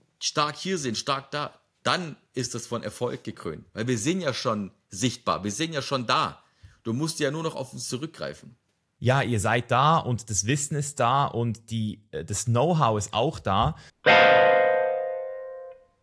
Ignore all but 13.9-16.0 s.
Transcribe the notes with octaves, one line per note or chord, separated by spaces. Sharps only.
B4 C5 D#5 F5 F#5 A5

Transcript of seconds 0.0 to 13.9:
stark hier sind, stark da, dann ist das von Erfolg gekrönt. Weil wir sind ja schon sichtbar, wir sind ja schon da. Du musst ja nur noch auf uns zurückgreifen. Ja, ihr seid da und das Wissen ist da und die, äh, das Know-how ist auch da.